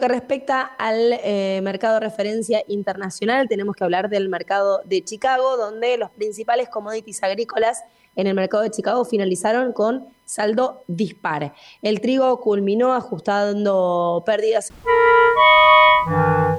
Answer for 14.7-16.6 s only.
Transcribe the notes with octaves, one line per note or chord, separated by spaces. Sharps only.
A4 A#4 B5
D#5 B5 C#6
G2 D#3 E3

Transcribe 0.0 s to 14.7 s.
que respecta al eh, mercado de referencia internacional, tenemos que hablar del mercado de Chicago, donde los principales commodities agrícolas en el mercado de Chicago finalizaron con saldo dispar. El trigo culminó ajustando pérdidas